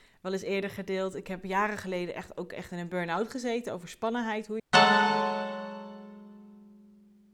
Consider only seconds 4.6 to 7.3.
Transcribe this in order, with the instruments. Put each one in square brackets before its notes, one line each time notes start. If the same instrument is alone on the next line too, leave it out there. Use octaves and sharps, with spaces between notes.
[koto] F#3 G#3 A4 F#5 A5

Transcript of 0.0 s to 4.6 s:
wel eens eerder gedeeld. Ik heb jaren geleden echt ook echt in een burn-out gezeten over spannenheid, hoe je